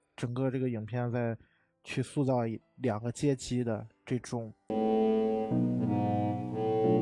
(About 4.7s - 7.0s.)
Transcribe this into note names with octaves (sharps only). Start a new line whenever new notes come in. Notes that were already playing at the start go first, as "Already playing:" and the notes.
Already playing: A2 G#3 C4 D#4 G#4 B4
B2 F#3 B3 D#4
A2
G#2
A2
B2 F#3 A3 D4 F4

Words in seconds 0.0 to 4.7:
整个这个影片在去塑造两个阶级的这种